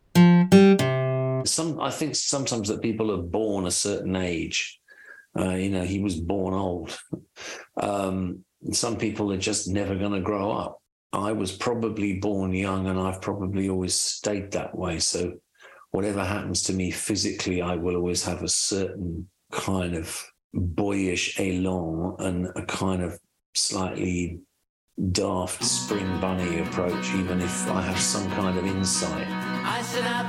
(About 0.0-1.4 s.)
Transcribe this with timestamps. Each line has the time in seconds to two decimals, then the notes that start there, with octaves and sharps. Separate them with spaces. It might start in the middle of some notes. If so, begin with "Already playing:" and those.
0.15 F3
0.52 G3
0.79 C3